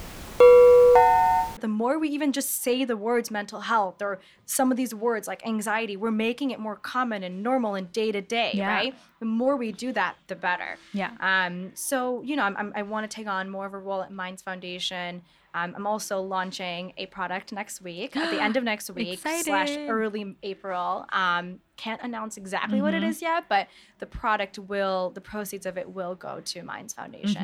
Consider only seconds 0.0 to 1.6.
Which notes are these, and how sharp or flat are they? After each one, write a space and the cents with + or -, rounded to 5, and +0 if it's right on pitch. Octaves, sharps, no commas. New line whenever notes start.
B4 -15 D6 -40
F#5 +0 A#5 -45